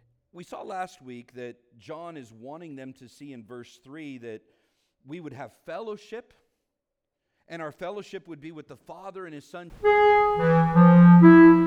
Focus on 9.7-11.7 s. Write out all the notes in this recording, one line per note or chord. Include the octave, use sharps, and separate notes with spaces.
G#4
E3
F3
E4